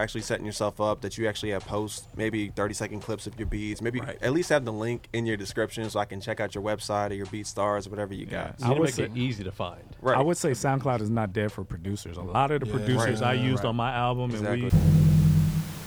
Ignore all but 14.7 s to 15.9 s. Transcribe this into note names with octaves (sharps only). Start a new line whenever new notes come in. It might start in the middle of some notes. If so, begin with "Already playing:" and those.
F#1 D#3 E3 G3